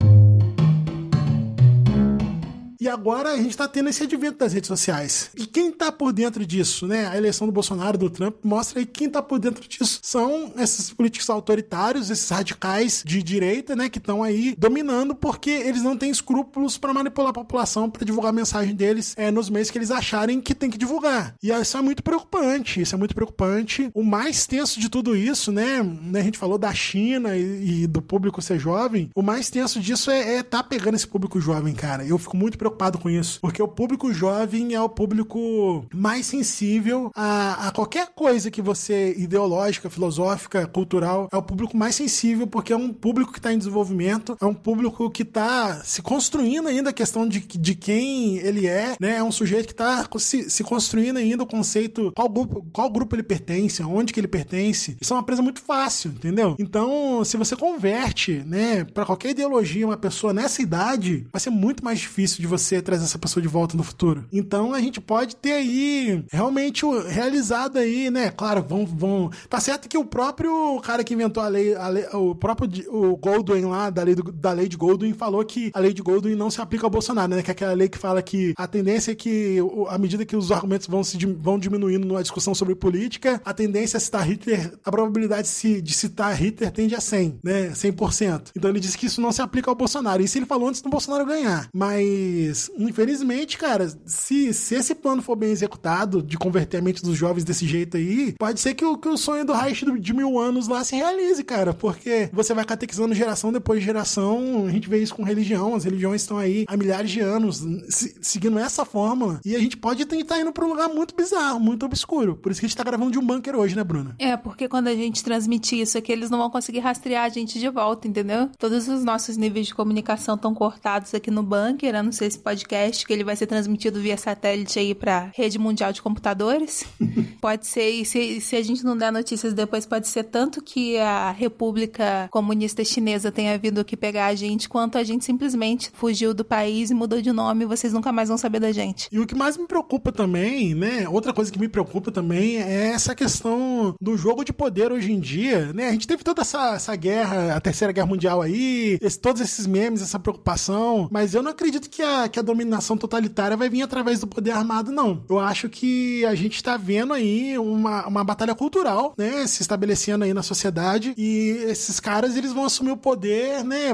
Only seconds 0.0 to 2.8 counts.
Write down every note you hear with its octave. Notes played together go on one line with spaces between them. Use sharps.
G#2
F4
D#3
E4
D3
A2
B2
C#2
E3
B3